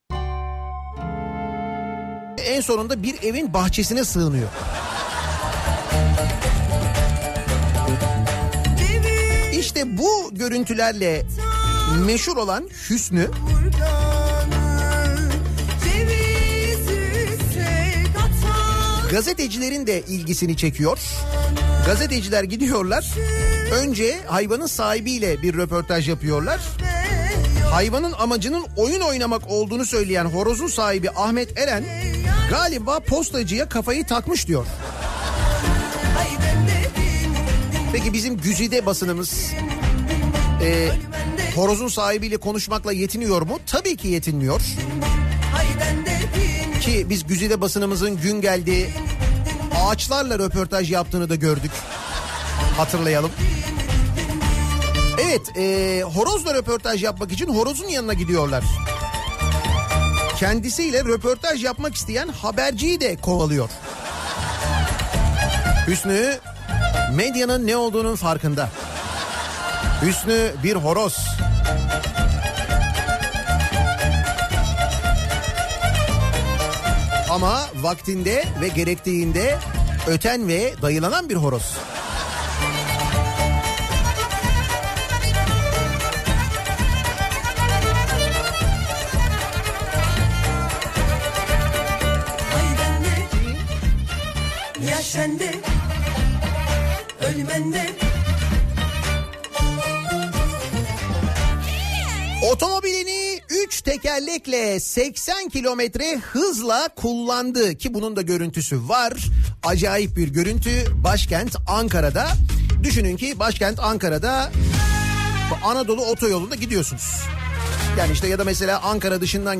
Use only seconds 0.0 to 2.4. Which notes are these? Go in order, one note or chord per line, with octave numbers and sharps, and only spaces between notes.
C#2 F#4 D5 F#5 G5 C6
E2 C#3 G#3 A4 F5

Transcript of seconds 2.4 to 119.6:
en sonunda bir evin bahçesine sığınıyor. İşte bu görüntülerle meşhur olan Hüsnü gazetecilerin de ilgisini çekiyor. Gazeteciler gidiyorlar. Önce hayvanın sahibiyle bir röportaj yapıyorlar. Hayvanın amacının oyun oynamak olduğunu söyleyen horozun sahibi Ahmet Eren galiba postacıya kafayı takmış diyor. Peki bizim güzide basınımız e, horozun sahibiyle konuşmakla yetiniyor mu? Tabii ki yetinmiyor. Ki biz güzide basınımızın gün geldi ağaçlarla röportaj yaptığını da gördük. Hatırlayalım. Evet e, horozla röportaj yapmak için horozun yanına gidiyorlar. Kendisiyle röportaj yapmak isteyen haberciyi de kovalıyor. Hüsnü medyanın ne olduğunun farkında. Hüsnü bir horoz. Ama vaktinde ve gerektiğinde öten ve dayılanan bir horoz. Hayden dedin Yaşan 3 tekerlekle 80 kilometre hızla kullandı ki bunun da görüntüsü var. Acayip bir görüntü başkent Ankara'da. Düşünün ki başkent Ankara'da Anadolu otoyolunda gidiyorsunuz. Yani işte ya da mesela Ankara dışından